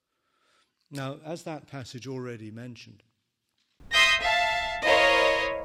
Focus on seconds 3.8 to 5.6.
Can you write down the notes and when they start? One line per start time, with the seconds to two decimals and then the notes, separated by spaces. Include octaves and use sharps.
3.92 E5 C6 D#6 E6 G6 A#6
4.21 E5 F5 A5
4.85 E4 A#4 C5 C#5 D#5 F5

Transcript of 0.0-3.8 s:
Now, as that passage already mentioned,